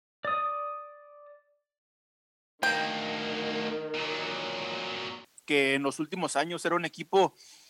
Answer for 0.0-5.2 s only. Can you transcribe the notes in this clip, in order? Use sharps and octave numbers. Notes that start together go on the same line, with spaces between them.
D5 D#6
D2 D#3 A#3 G5
A#2 F#3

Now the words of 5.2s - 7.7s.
que en los últimos años era un equipo